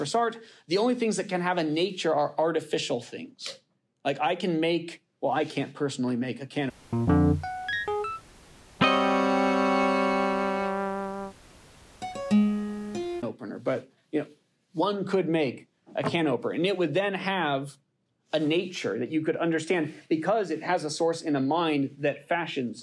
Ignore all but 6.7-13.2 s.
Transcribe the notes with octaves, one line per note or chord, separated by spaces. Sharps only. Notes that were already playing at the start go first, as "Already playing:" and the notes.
A#2
F2 D3
F#5
G#6 A#6
G#4
E6
G3 C4 F#4 C#5 D#5
F#5
C#5
G#3
F4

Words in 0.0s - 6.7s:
Sartre, the only things that can have a nature are artificial things. Like I can make, well, I can't personally make a can